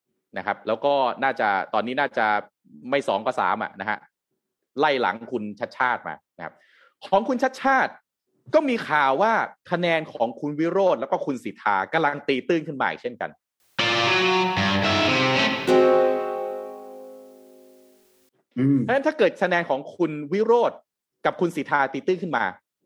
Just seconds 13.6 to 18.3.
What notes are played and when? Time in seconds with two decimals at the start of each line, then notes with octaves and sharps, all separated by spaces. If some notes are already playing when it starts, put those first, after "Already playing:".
13.80 F4 D5
14.07 F#3
14.57 G2
14.83 G#2 E5
15.08 C3
15.36 A3 C#4
15.67 G#3 C4 F#4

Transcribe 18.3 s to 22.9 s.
อืมเพราะฉะนั้นถ้าเกิดคะแนนของคุณวิโรธกับคุณสิทธาตีตื้นขึ้นมา